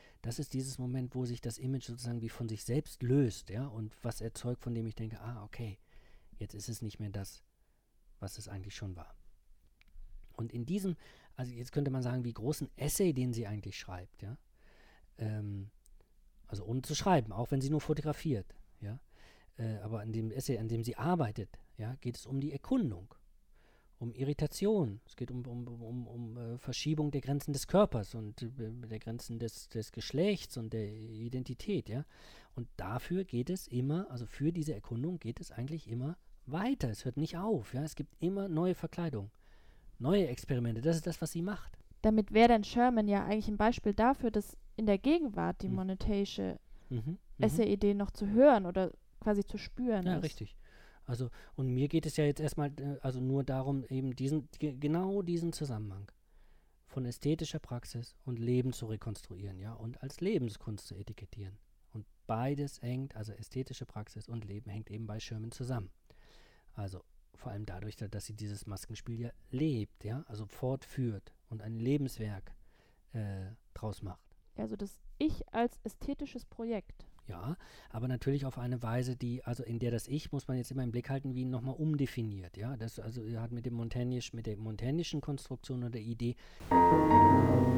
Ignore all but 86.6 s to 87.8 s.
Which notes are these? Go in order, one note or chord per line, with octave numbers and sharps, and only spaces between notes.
F2 A#5
D#3
G1 A#5
C3
B2